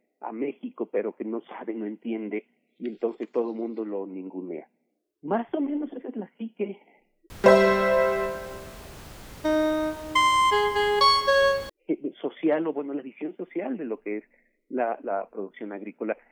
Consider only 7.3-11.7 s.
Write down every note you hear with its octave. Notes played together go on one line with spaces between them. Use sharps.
G3 C5 E5
D#4
C6
G#4
G#4
C#6
C#5